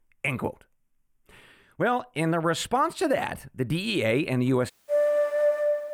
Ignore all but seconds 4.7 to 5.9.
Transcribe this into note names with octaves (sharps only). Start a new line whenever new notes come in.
D5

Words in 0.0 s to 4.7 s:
End quote. Well, in the response to that, the DEA and the U.S.